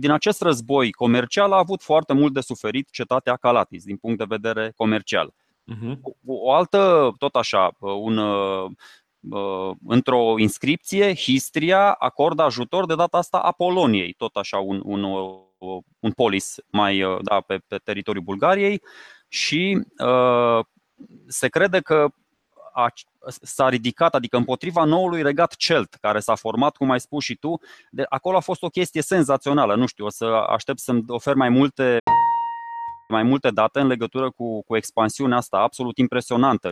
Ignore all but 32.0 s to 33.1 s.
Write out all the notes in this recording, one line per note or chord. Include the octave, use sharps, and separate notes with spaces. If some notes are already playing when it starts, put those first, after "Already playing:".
A#5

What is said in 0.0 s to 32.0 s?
din acest război comercial a avut foarte mult de suferit cetatea Calatis din punct de vedere comercial. Uh-huh. O, o altă, tot așa, un, uh, într-o inscripție, Histria acordă ajutor de data asta Apoloniei, tot așa un, un, un polis mai da, pe, pe teritoriul Bulgariei și uh, se crede că a, s-a ridicat, adică împotriva noului regat celt care s-a format, cum ai spus și tu. De, acolo a fost o chestie senzațională. Nu știu, o să aștept să-mi ofer mai multe,